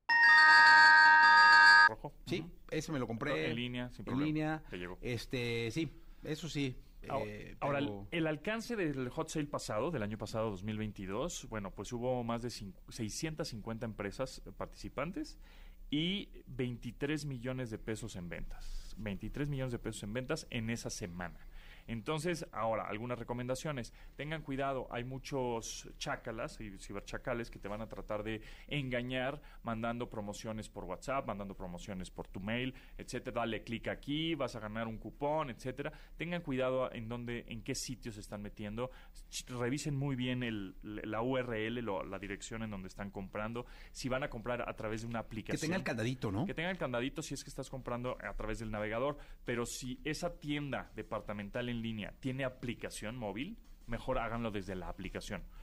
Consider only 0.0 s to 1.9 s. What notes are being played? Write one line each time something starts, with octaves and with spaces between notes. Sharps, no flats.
A#5 A#6
G#6
D#6
G6
A#5 G#6
G6
G6
A#5
D#6 G#6
G#6
A#5
G6
D#6 G#6